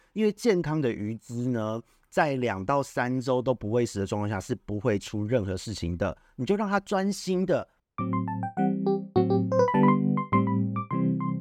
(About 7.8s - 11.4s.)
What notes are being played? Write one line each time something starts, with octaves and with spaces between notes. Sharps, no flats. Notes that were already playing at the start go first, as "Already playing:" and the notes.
A2 F#3 C4 D6
C6
A5
G5
E3 G3 C4 F#5
G4
A2 F#3 C4 F#4
G4
C5
B4
B5
D3 G3 B3 A5
B5
C6
C6
A2 G3 C4 C6
B5
D6
C3 E3 G3 C4 C6
C6